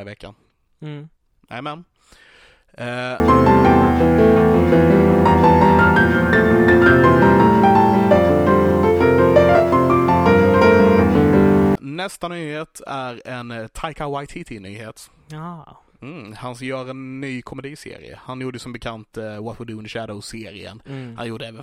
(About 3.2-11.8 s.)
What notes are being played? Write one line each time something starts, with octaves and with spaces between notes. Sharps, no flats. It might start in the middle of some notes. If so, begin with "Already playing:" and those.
Already playing: E2 A3
C3 C6
G3 A5
E2 G5
E2
E3
A3
E2
F2
E3
G3
F2
E2 A#5
E3 A5
G3 A#5
E2 F6
A#2 G6
F3
A3 A6
A#2
F2 A6
F6
C3 G6
E3 C6
G3 A#5
A2 A#5
G3
G5
A2 A5
G3
F2 D5
D3
G3 C5
F2
F2 A4
C3 A#4
F3 C5
F2 D5
F5
F2 E5
C3 C6
F3 D6
F2 A5
G2 A#4
F3
C5
A3 A#4
G2
E2
D3
G3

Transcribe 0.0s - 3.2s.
i veckan. Mm. Jajamän. Eh,